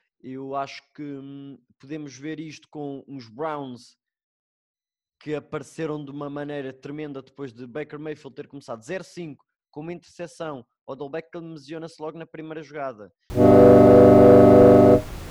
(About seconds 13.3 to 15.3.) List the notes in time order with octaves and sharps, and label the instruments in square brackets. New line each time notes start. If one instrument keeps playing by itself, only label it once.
[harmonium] G2 B2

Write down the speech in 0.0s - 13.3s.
eu acho que hum, podemos ver isto com uns Browns que apareceram de uma maneira tremenda depois de Baker Mayfield ter começado 0-5 com uma interseção. Odell Beckham lesiona-se logo na primeira jogada,